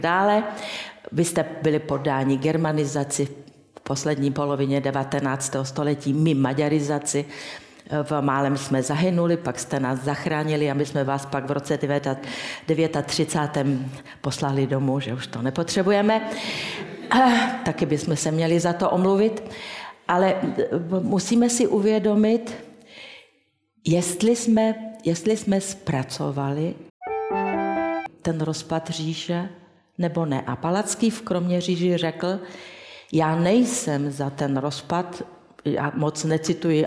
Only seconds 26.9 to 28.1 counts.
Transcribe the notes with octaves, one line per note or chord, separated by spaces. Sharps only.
F#5
A4 G5
G3 A5
F#5
E4 G5
E4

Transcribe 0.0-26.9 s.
dále. Vy jste byli podáni germanizaci poslední polovině 19. století, my maďarizaci, v málem jsme zahynuli, pak jste nás zachránili a my jsme vás pak v roce 39. poslali domů, že už to nepotřebujeme. Taky bychom se měli za to omluvit. Ale musíme si uvědomit, jestli jsme, jestli jsme zpracovali